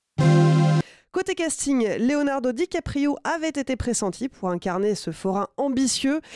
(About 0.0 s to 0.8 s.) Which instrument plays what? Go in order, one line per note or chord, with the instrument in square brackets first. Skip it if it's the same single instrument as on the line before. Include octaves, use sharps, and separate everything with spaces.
[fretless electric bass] D#3 [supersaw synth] G3 C4 F4 C5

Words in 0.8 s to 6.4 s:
Côté casting, Leonardo DiCaprio avait été pressenti pour incarner ce forain ambitieux.